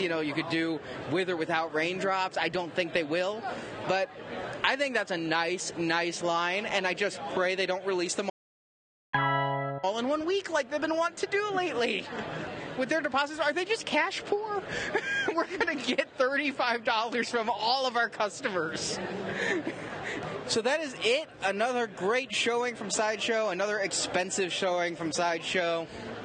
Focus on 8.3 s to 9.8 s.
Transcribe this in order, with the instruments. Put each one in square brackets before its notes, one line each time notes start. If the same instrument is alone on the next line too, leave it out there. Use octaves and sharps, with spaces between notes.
[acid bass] C#3 [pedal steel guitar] E5 G#5 [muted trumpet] B5